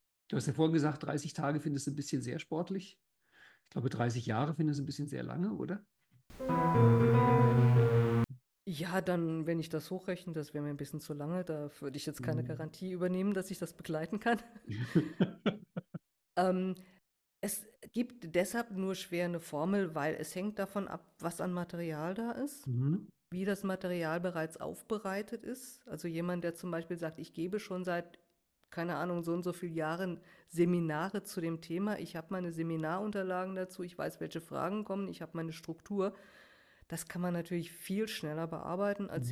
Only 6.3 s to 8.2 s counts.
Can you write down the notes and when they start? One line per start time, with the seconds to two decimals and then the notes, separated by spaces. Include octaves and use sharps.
6.40 C4
6.49 E3 B3
6.74 A#2 A#3
7.00 B2 A#3
7.14 B3
7.19 C3
7.27 A#3
7.38 B2
7.57 B2
7.76 A#2 A#3